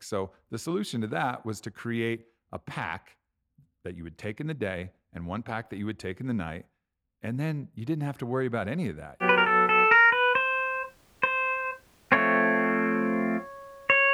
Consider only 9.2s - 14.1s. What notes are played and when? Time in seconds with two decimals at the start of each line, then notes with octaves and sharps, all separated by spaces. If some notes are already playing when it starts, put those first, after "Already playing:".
Already playing: F#3 B3 G4
9.29 B4
9.38 A#4
9.46 A4
9.69 A4
9.91 A#4
10.12 B4
10.35 C5
11.23 C5
12.12 F3 A3 C4 C#5
13.90 C#5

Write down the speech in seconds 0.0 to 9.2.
So, the solution to that was to create a pack that you would take in the day and one pack that you would take in the night. And then you didn't have to worry about any of that.